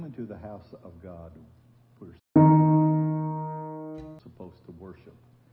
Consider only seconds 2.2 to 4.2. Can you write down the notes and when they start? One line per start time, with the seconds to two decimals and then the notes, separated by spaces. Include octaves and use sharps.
2.36 D#3 D#4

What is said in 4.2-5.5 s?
supposed to worship